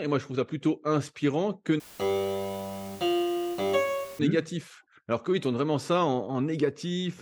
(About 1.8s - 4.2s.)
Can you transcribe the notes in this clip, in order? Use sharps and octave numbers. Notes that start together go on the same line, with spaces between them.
G2
F3
G2
C#5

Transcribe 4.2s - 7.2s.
négatif. Alors qu'eux, ils tournent vraiment ça en, négatif.